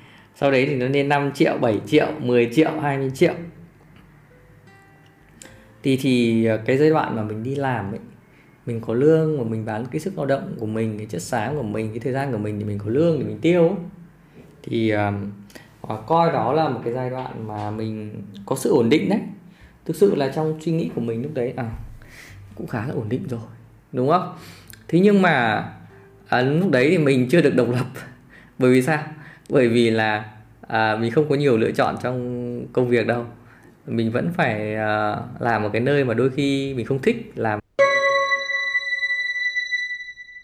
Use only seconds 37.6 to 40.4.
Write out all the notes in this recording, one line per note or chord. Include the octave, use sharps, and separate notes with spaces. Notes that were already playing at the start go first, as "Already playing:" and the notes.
C#5 B6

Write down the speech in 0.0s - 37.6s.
Sau đấy thì nó lên 5 triệu 7 triệu 10 triệu 20 triệu. Thì thì cái giai đoạn mà mình đi làm ấy mình có lương mà mình bán cái sức lao động của mình cái chất xám của mình cái thời gian của mình thì mình có lương thì mình tiêu. Thì uh, coi đó là một cái giai đoạn mà mình có sự ổn định đấy. Thực sự là trong suy nghĩ của mình lúc đấy à cũng khá là ổn định rồi đúng không? Thế nhưng mà à, lúc đấy thì mình chưa được độc lập. Bởi vì sao? Bởi vì là à, mình không có nhiều lựa chọn trong công việc đâu mình vẫn phải uh, làm một cái nơi mà đôi khi mình không thích làm